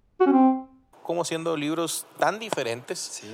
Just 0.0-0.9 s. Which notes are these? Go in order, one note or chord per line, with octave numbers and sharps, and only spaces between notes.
F#4
C#4
C4